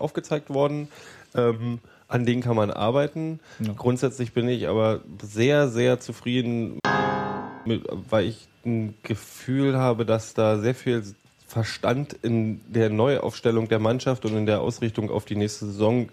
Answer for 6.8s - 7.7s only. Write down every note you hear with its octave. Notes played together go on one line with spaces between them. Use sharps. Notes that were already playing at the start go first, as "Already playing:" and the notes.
G1 C2 G#4 C5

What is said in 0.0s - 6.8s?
aufgezeigt worden. Ähm, an denen kann man arbeiten. Ja. Grundsätzlich bin ich aber sehr, sehr zufrieden,